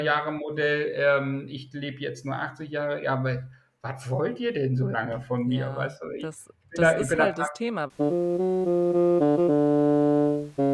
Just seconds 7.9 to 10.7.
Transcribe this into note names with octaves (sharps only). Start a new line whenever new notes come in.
D3
F3
F#3
F3
F3
D3
F3
D3
C#3